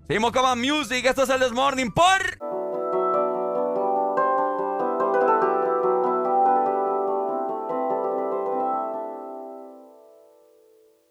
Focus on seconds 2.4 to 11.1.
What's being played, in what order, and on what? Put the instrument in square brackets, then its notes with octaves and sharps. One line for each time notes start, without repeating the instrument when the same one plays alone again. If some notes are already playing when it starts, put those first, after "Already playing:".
Already playing: [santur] B3 D4 E4 A4 B4 D5
F#3
B3 E4
F#3 E5
B3 D4 D5
F#3
B3 D4
G3
D4
G3 C5
D4
G3
B3 E4
G3 C5
B4
B3 E4
A4
F#3 G4
B3 E4
F#3
B3 E4
G3 G4
B3 D4 B4
A4
G3 G4
B3 D4
A3
C4 E4
A3
C4 E4 B4
G3 A4
G4
C4 E4
B4
G3 C5
B4
C4 E4
E5
A3
D4